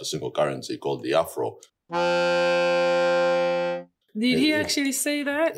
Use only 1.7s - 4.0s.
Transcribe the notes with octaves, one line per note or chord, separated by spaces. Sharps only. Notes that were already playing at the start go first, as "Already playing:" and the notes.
F3 C4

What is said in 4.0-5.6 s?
Did he actually say that?